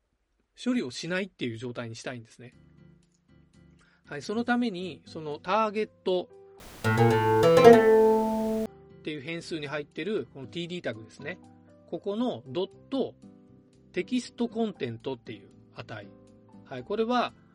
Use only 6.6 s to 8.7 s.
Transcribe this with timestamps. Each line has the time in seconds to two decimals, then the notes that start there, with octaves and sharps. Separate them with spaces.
6.84 A2
6.98 A#2
7.11 A2
7.43 E3
7.57 C4
7.64 A#3
7.73 A3